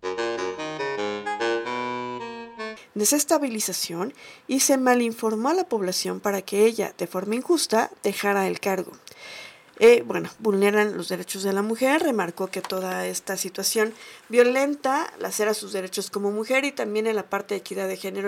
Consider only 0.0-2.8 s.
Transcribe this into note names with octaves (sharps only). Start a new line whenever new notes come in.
F#2
A#2
F#2
D#3
C#3
G#2
G#4
A#2
B2
A#3
A3